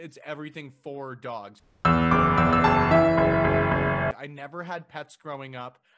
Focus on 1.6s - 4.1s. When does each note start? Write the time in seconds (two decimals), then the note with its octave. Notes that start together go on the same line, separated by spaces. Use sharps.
1.85 E2 E6
2.11 F#1 D6
2.37 E2 E6
2.53 E6
2.64 F#1 A5
2.91 E3 E5
3.17 F#1
3.44 F#1
3.71 F#1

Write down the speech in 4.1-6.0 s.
I never had pets growing up.